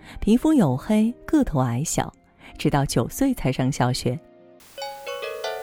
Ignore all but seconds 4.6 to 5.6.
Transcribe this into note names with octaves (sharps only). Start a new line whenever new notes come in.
C#5 G#5
B4 C#5 C#6
A4 A#4 C#5 D#5
A4 C5 E5 F#5 A5 F#6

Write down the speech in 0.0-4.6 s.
皮肤黝黑，个头矮小，直到九岁才上小学。